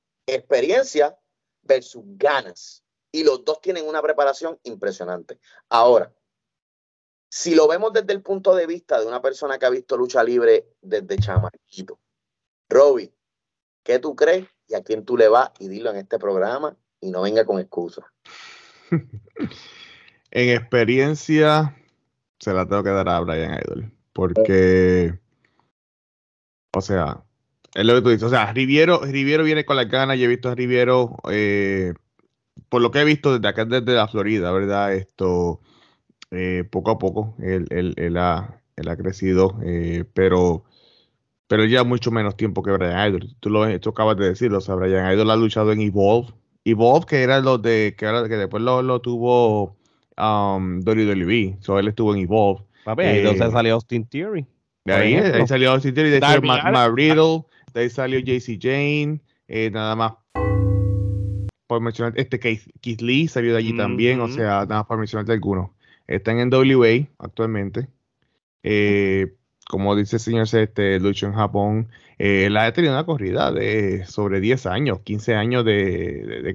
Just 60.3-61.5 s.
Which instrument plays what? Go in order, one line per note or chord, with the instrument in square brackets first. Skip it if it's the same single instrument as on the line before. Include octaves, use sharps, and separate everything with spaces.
[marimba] D#2 G#2 C#4 B4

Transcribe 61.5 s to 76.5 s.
por mencionar, este Keith, Lee salió de allí también, o sea, nada más por mencionarte algunos. Están en WA actualmente. Eh, como dice el señor este, luchó en Japón. Eh, él ha tenido una corrida de sobre 10 años, 15 años de, de- de